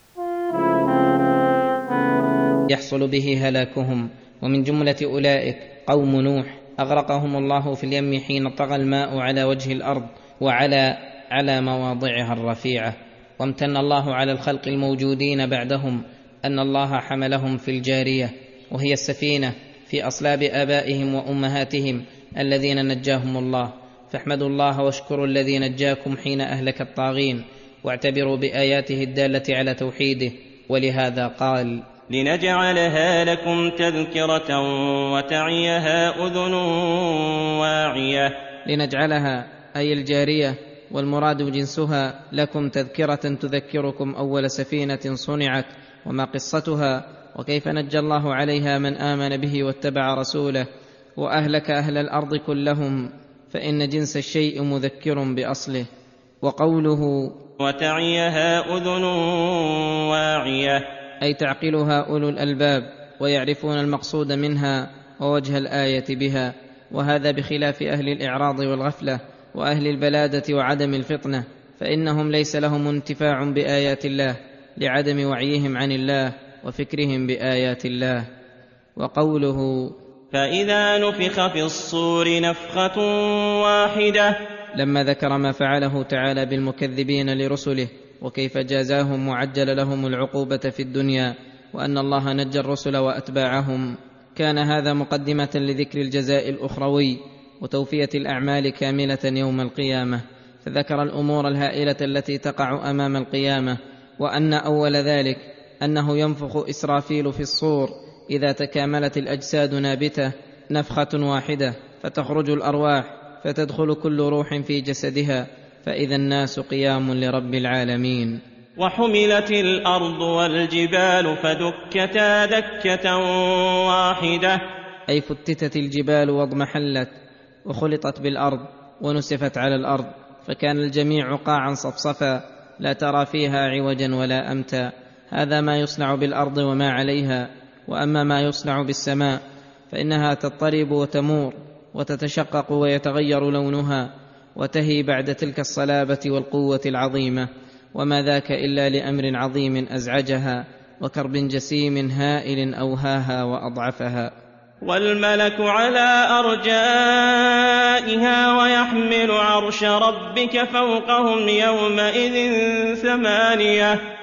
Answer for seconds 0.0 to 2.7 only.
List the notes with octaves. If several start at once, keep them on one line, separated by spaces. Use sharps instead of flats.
F4
C#2 C#3 F3 A3 E4
C4
C4
C#2 C#3 E3 A3 B3
B3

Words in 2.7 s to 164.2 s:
يحصل به هلاكهم. ومن جملة أولئك قوم نوح أغرقهم الله في اليم حين طغى الماء على وجه الأرض وعلى على مواضعها الرفيعة. وامتن الله على الخلق الموجودين بعدهم أن الله حملهم في الجارية وهي السفينة في أصلاب آبائهم وأمهاتهم الذين نجاهم الله. فاحمدوا الله واشكروا الذي نجاكم حين أهلك الطاغين واعتبروا بآياته الدالة على توحيده ولهذا قال لنجعلها لكم تذكرة وتعيها أذن واعية. لنجعلها أي الجارية والمراد جنسها لكم تذكرة تذكركم أول سفينة صنعت وما قصتها وكيف نجى الله عليها من آمن به واتبع رسوله. وأهلك أهل الأرض كلهم فإن جنس الشيء مذكر بأصله. وقوله وتعيها أذن واعية. أي تعقلها أولو الألباب ويعرفون المقصود منها ووجه الآية بها. وهذا بخلاف أهل الإعراض والغفلة وأهل البلادة وعدم الفطنة فإنهم ليس لهم انتفاع بآيات الله لعدم وعيهم عن الله وفكرهم بآيات الله. وقوله فإذا نفخ في الصور نفخة واحدة. لما ذكر ما فعله تعالى بالمكذبين لرسله وكيف جازاهم وعجل لهم العقوبة في الدنيا وأن الله نجى الرسل وأتباعهم. كان هذا مقدمة لذكر الجزاء الأخروي وتوفية الأعمال كاملة يوم القيامة. فذكر الأمور الهائلة التي تقع أمام القيامة وأن أول ذلك أنه ينفخ إسرافيل في الصور. إذا تكاملت الأجساد نابتة نفخة واحدة فتخرج الأرواح فتدخل كل روح في جسدها فإذا الناس قيام لرب العالمين. وحملت الأرض والجبال فدكتا دكة واحدة. أي فتتت الجبال واضمحلت وخلطت بالأرض ونسفت على الأرض فكان الجميع قاعا صفصفا لا ترى فيها عوجا ولا أمتا. هذا ما يصنع بالأرض وما عليها. وأما ما يصنع بالسماء فإنها تضطرب وتمور وتتشقق ويتغير لونها وتهي بعد تلك الصلابة والقوة العظيمة وما ذاك إلا لأمر عظيم أزعجها وكرب جسيم هائل أوهاها وأضعفها. والملك على أرجائها ويحمل عرش ربك فوقهم يومئذ ثمانية.